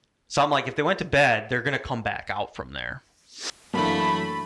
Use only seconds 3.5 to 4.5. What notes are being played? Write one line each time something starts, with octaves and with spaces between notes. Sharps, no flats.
F#2 E3 A3 A#3 D4 B5